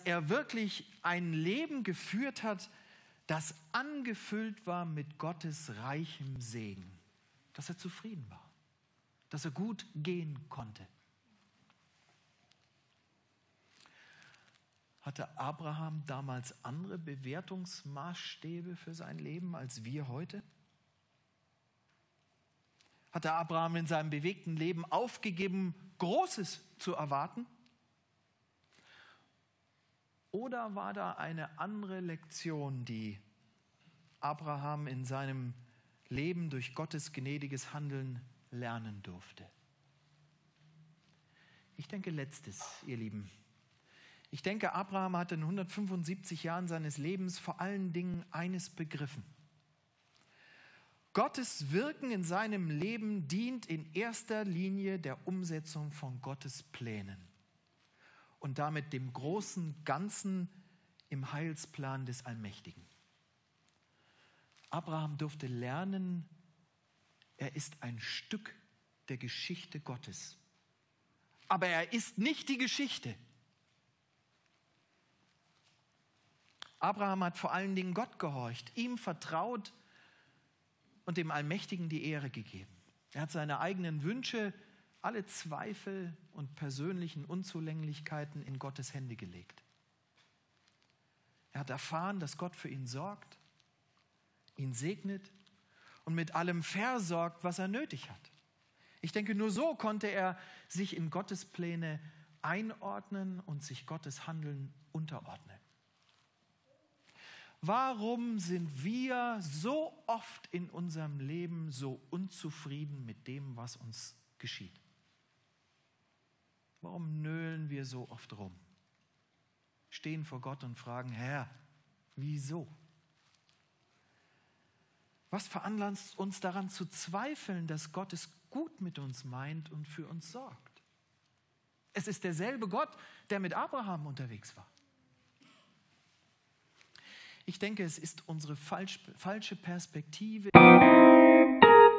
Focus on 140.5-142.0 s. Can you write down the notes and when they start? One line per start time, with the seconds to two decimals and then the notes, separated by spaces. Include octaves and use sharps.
140.55 F3 B3 D#4 G5 D6
140.81 C4 D#4 E4
141.62 G#4 A#4 A#5